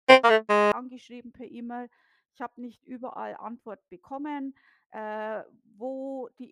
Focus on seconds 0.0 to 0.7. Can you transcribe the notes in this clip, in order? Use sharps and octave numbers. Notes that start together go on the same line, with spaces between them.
C4
A#3
A3
G#3